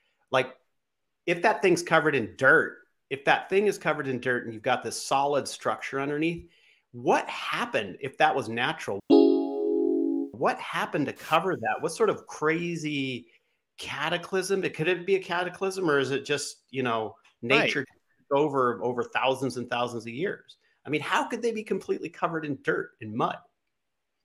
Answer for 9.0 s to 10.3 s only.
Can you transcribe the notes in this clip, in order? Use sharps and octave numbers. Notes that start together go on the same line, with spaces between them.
C#4 E4 F#4 G#4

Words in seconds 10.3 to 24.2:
What happened to cover that? What sort of crazy cataclysm? It could it be a cataclysm, or is it just you know nature right. over over thousands and thousands of years? I mean, how could they be completely covered in dirt and mud?